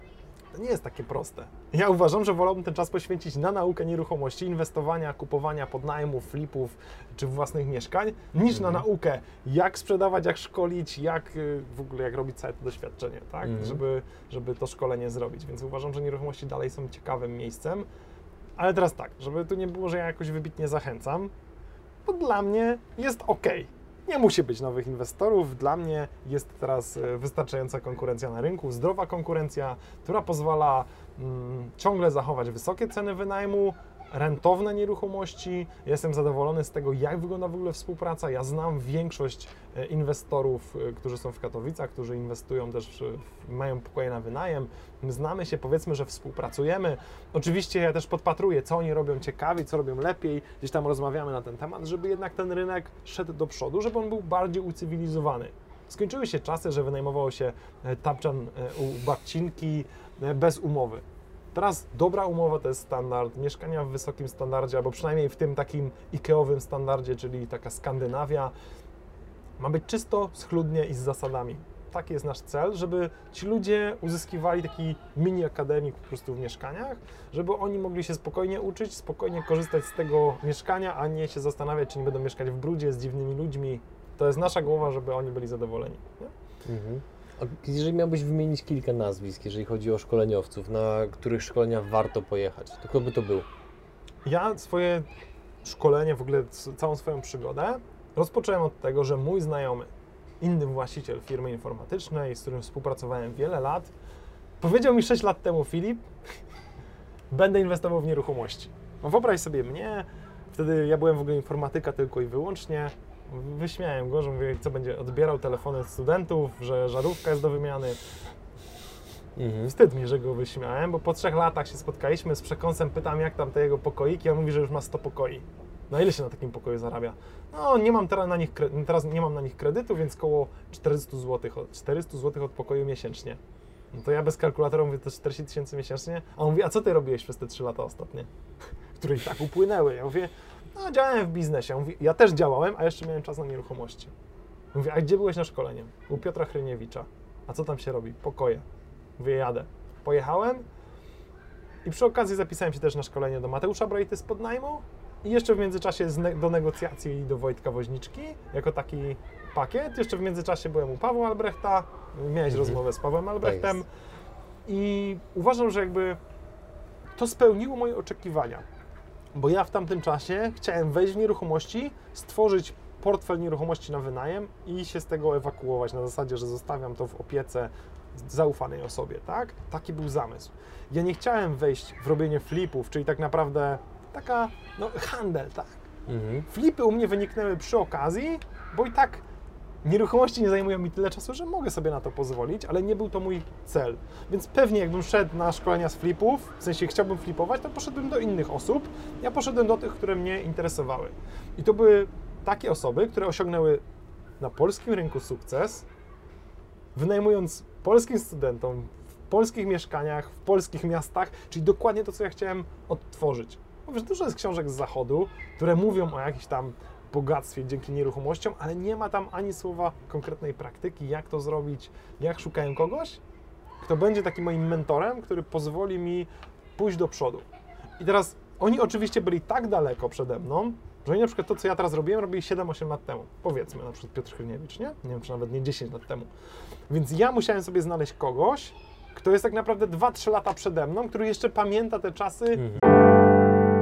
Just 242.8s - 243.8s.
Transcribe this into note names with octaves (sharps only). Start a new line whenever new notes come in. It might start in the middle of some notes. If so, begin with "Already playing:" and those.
G2 D3 A3 G4 B4